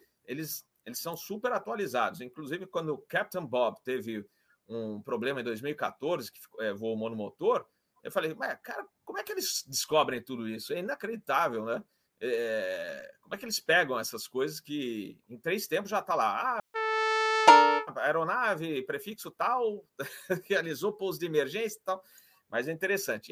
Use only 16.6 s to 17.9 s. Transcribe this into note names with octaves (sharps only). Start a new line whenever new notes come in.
A4
D4 A#4